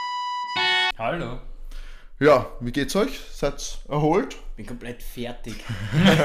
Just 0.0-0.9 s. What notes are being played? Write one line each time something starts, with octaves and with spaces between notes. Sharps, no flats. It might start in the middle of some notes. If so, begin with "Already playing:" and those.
Already playing: B5
B5
F#4 A5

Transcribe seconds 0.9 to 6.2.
Hallo. Ja, wie geht's euch? Seid erholt? Bin komplett fertig.